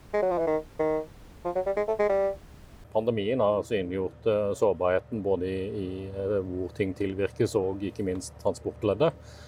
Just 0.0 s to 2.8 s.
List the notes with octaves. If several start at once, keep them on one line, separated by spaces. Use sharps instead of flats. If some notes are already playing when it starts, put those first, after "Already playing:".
G#3
F#3
F3
E3
D#3
D#3
F3
F#3
G3
G#3
A3
G#3
G3